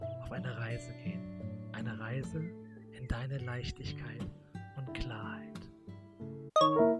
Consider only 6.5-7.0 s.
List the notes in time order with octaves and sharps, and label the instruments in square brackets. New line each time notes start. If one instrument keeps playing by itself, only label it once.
[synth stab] D#5
[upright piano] D#3 [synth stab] C#5
[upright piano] A#3 E4 A#4